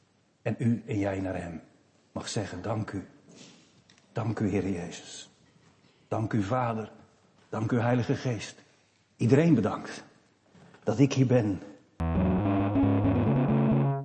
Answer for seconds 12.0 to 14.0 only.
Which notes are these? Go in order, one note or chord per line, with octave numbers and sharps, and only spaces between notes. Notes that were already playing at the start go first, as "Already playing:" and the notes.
Already playing: E2
G#2 F#3
G#2
D4
G#2
C#4
G#2
E2 C#4
B3
C#3 A3
B3
C#3 A3
C#3